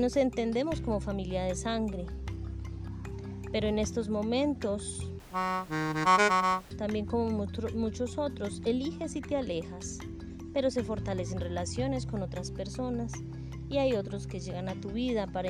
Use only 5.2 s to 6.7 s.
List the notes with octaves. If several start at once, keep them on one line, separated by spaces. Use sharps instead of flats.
F#3
D#3
D#3
F#3
G#3
F#3
F#3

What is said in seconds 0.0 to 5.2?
nos entendemos como familia de sangre, pero en estos momentos